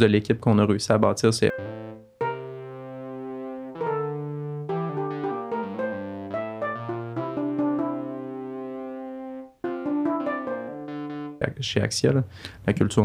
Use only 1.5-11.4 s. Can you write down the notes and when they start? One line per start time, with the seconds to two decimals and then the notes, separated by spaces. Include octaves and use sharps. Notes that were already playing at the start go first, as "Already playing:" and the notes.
Already playing: C5
1.58 G2
1.65 A2
2.21 C3 A#4
3.75 E3
3.81 A#4
3.86 D3 A4
4.69 E3 G4
4.89 D3
4.97 G4
5.10 D3
5.24 G4
5.31 A#2
5.51 A2 A#4
5.63 G2
5.74 A2 C5
5.92 G2
6.30 G2
6.34 A2 E5
6.62 D5
6.75 A#2
6.89 F4
7.17 C3 E4
7.37 D4
7.59 D4
7.79 E4
9.64 C3 F4
9.86 D4
9.92 D3
10.05 E4
10.20 C3
10.26 D5
10.47 A#2 C5
10.68 D3
10.88 D3
11.09 D3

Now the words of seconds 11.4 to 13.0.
chez Axia. La culture